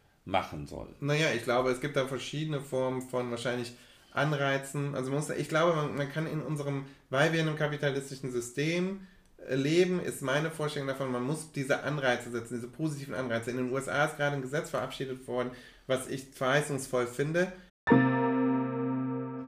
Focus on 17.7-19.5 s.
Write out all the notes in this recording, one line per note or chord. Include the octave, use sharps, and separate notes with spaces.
C3 A#3 A#5 A6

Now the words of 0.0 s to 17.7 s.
machen soll? Naja, ich glaube, es gibt da verschiedene Formen von wahrscheinlich Anreizen. Also man muss, ich glaube, man, man kann in unserem, weil wir in einem kapitalistischen System leben, ist meine Vorstellung davon, man muss diese Anreize setzen, diese positiven Anreize. In den USA ist gerade ein Gesetz verabschiedet worden, was ich verheißungsvoll finde.